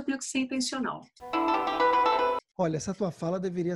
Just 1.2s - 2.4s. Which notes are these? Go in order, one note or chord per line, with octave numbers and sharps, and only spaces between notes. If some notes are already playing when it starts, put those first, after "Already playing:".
Already playing: B3
D3 E4
A4
B3 G4
G4
E3
B4
F#3 B4
A4
C3
B4